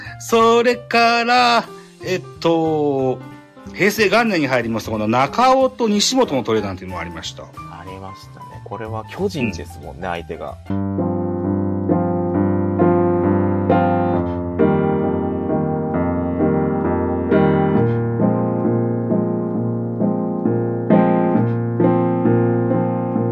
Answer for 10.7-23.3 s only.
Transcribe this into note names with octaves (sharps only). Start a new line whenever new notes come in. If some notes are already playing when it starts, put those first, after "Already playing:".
Already playing: G2
F3 C4 F4
G2
F3 C4 F4
G2
F3 C4 F4
G2
F3 C4 F4
F2
D#3 G3 A#3
F2
D#3 G3 A#3
F2
D#3 G3 A#3
F2
D#3 G3 A#3
A#2
F3 G#3 C4
A#2
F3 G#3 C4
A#2
F3 G#3 C4
A#2
F3 G#3 C4
A#2
F3 C4
A#2
F3 C4
A#2